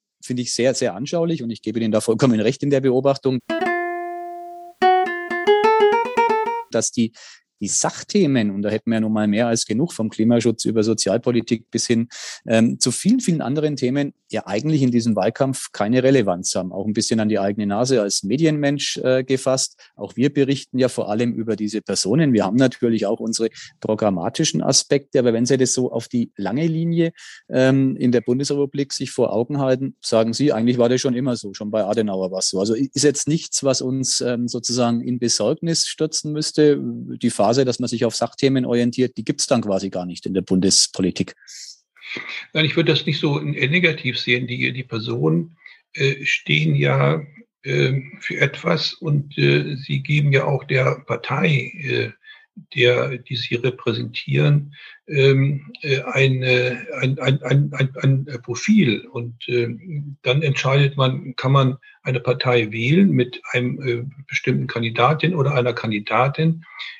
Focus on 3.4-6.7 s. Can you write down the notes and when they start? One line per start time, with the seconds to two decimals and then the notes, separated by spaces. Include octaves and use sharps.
3.50 E4
3.61 F#4
3.66 F4
4.82 F#4
5.06 F4
5.30 F4
5.47 G#4
5.64 A4
5.80 G#4
5.92 A#4
6.05 B4
6.17 A#4
6.29 A4
6.46 A#4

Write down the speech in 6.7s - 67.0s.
dass die die Sachthemen, und da hätten wir ja nun mal mehr als genug vom Klimaschutz über Sozialpolitik bis hin ähm, zu vielen, vielen anderen Themen, ja eigentlich in diesem Wahlkampf keine Relevanz haben. Auch ein bisschen an die eigene Nase als Medienmensch äh, gefasst. Auch wir berichten ja vor allem über diese Personen. Wir haben natürlich auch unsere programmatischen Aspekte, aber wenn Sie das so auf die lange Linie ähm, in der Bundesrepublik sich vor Augen halten, sagen Sie, eigentlich war das schon immer so, schon bei Adenauer war es so. Also ist jetzt nichts, was uns ähm, sozusagen in Besorgnis stürzen müsste. Die Phase, dass man sich auf Sachthemen orientiert, die gibt es dann quasi gar nicht in der Bundespolitik. Nein, ich würde das nicht so negativ sehen. Die, die Personen äh, stehen ja äh, für etwas und äh, sie geben ja auch der Partei, äh, der, die sie repräsentieren, ähm, äh, ein, ein, ein, ein, ein, Profil. Und äh, dann entscheidet man, kann man eine Partei wählen mit einem bestimmten Kandidatin oder einer Kandidatin,